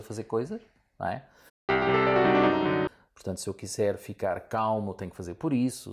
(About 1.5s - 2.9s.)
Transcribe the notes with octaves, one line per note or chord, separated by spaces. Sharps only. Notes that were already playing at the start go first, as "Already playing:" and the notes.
C2 G4
G4
C3 G3
A4
C2 D5
F#4
C3 G3 D#4
D4
F#2 D#4
D3 F#3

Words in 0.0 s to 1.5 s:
fazer coisas, não é?